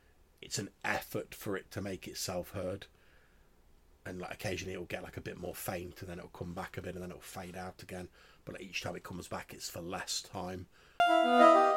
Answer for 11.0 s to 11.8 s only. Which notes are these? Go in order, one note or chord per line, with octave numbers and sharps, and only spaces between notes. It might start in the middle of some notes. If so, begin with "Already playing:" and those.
Already playing: F5
E4
B3
E4 D#5
G4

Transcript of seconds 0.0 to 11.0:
it's an effort for it to make itself heard. And like occasionally it'll get like a bit more faint, and then it'll come back a bit, and then it'll fade out again. But like, each time it comes back, it's for less time,